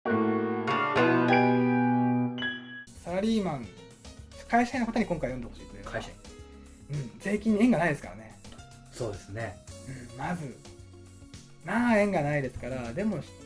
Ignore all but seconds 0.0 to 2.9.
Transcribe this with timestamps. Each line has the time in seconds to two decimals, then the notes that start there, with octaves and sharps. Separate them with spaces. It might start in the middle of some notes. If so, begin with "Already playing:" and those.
0.05 A2 A#3 F#4
0.67 C#3 D4 F5
0.96 B2 F3 B3 E4 C5
1.28 G4 B4 G#5 D7
2.38 G#6 F#7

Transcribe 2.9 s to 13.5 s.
サラリーマン会社員の方に今回読んでほしいという会社。員、うん、税金に縁がないですからね。そうですね、うん、まずまあ縁がないですからでも